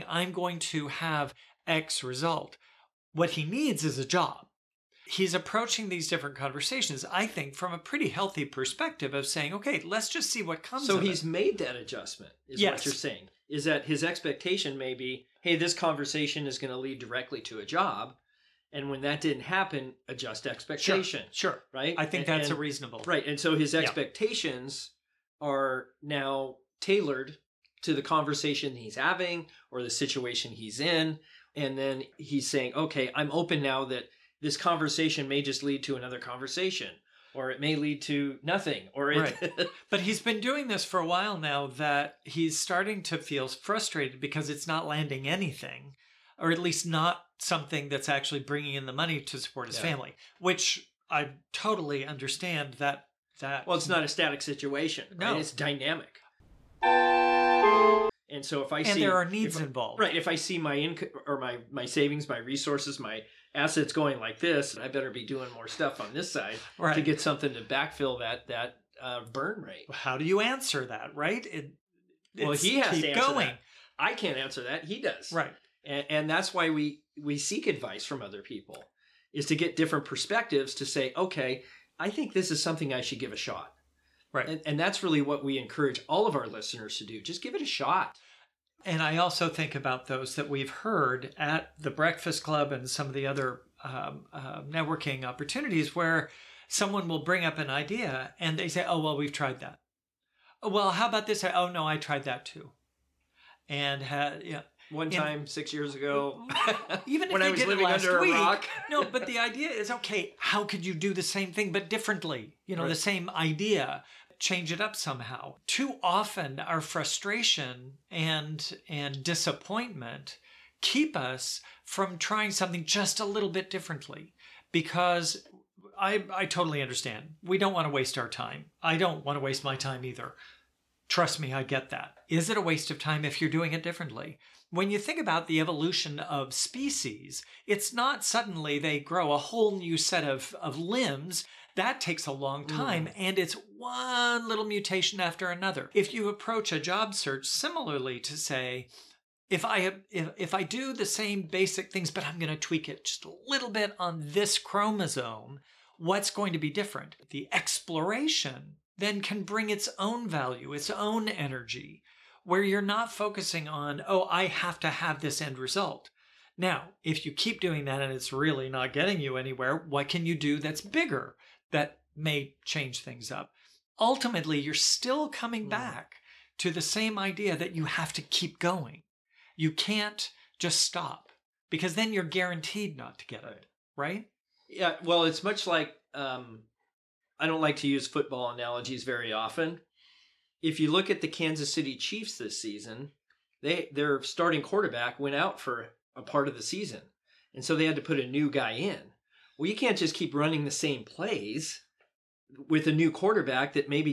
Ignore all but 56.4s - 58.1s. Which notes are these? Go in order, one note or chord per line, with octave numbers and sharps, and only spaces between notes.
B3 F4 G5 A5
A3 G#4 C6